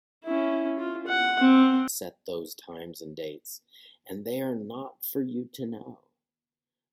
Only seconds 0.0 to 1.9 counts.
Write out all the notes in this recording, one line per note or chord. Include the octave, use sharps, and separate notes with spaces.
C#4 E4
F4
F#5
C4